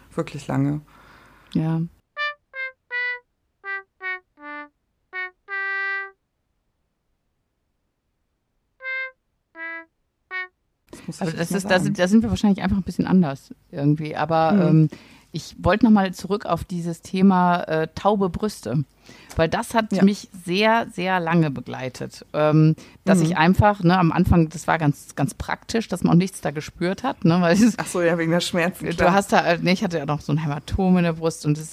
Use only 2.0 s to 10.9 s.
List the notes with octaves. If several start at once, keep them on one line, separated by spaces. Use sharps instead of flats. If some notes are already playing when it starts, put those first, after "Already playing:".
D5
C5
B4
G4
F#4
D4
F#4
G4
C5
E4
F#4